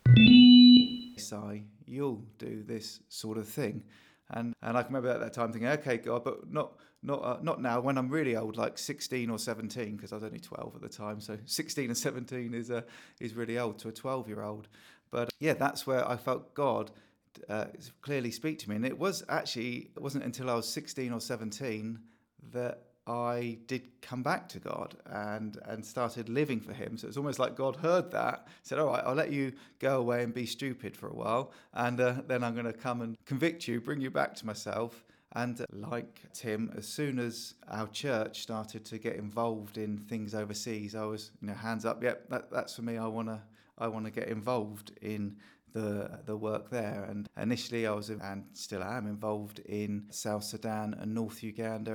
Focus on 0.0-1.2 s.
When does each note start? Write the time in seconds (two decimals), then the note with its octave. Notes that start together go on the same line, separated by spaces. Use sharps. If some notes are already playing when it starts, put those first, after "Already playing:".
0.06 B2
0.17 A3
0.27 B3